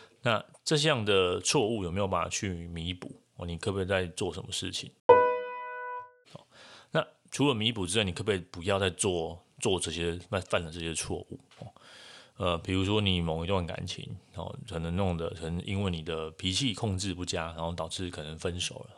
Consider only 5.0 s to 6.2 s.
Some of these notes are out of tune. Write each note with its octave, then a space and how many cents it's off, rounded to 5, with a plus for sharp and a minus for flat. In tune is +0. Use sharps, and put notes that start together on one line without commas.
B4 +0 D#5 +0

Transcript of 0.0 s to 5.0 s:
那这样的错误有没有办法去弥补？哦，你可不可以再做什么事情？